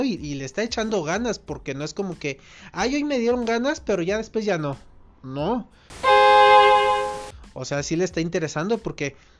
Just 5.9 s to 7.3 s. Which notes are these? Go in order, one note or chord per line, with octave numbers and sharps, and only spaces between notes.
G#4 C5